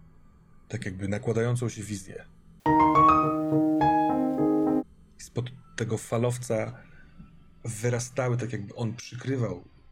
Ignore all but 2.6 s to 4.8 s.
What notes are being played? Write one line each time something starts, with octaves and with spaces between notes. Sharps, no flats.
D#3 A#5
C6
D#3 C#6
D#6
D#3
D#3
D#3 G#5
C4
D#3 G#4
C4